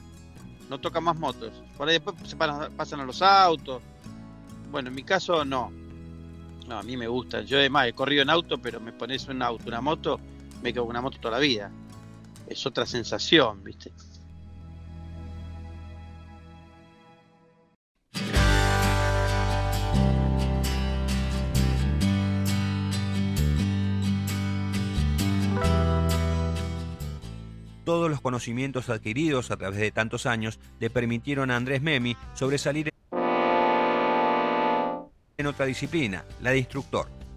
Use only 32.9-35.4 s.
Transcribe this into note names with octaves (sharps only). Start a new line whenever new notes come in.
F2 C3 F3 A#3 B3 D4